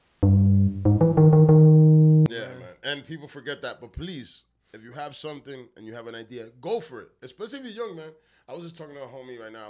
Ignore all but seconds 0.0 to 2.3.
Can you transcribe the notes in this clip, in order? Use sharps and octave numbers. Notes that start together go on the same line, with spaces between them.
G2
G#2
E3
D#3
D#3
D#3